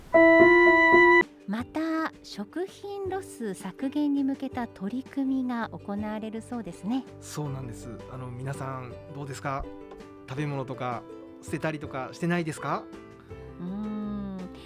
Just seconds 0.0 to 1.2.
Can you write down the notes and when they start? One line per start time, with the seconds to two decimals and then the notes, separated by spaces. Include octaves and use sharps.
0.14 E4 B5
0.40 F4
0.66 E4
0.92 F4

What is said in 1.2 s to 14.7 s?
また食品ロス削減に向けた取り組みが行われるそうですね。そうなんです。あの皆さんどうですか？食べ物とか捨てたりとかしてないですか？うーん。